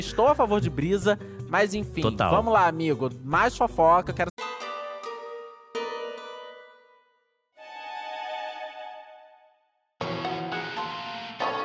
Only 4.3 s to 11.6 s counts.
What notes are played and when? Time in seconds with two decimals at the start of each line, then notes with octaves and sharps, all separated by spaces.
4.38 B4 C5 A5 D#6
4.60 G4 D5 D6
5.03 A#4 D#6
5.75 A#4 B4 D5 D#5
6.17 B4
7.58 D#5 F#5 G#5 A5
10.01 E2 B2 E3 F3 C#5
10.25 F#5
10.52 A3 A#3 G#4 F#6 C#7
10.77 F5 A5 C6
11.40 D3 F3 C#4 G4 C#5 C#6 A6